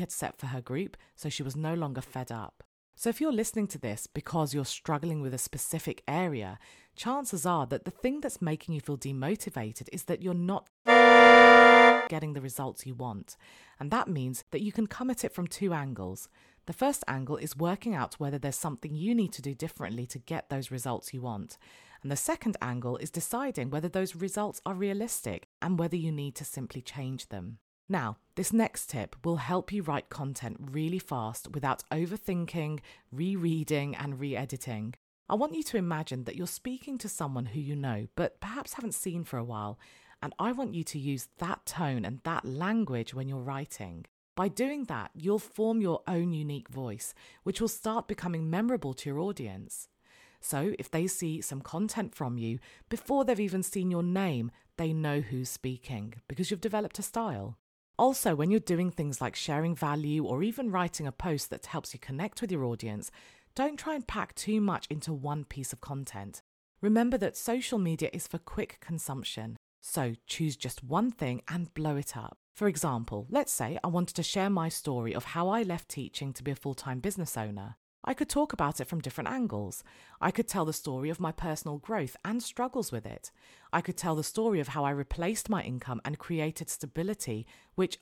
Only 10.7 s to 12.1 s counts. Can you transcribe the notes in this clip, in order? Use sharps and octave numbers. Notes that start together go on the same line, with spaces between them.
B3 A#4 D5 F5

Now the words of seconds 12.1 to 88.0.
getting the results you want. And that means that you can come at it from two angles. The first angle is working out whether there's something you need to do differently to get those results you want. And the second angle is deciding whether those results are realistic and whether you need to simply change them. Now, this next tip will help you write content really fast without overthinking, rereading, and re editing. I want you to imagine that you're speaking to someone who you know, but perhaps haven't seen for a while, and I want you to use that tone and that language when you're writing. By doing that, you'll form your own unique voice, which will start becoming memorable to your audience. So, if they see some content from you before they've even seen your name, they know who's speaking because you've developed a style. Also, when you're doing things like sharing value or even writing a post that helps you connect with your audience, don't try and pack too much into one piece of content. Remember that social media is for quick consumption, so choose just one thing and blow it up. For example, let's say I wanted to share my story of how I left teaching to be a full time business owner. I could talk about it from different angles. I could tell the story of my personal growth and struggles with it. I could tell the story of how I replaced my income and created stability, which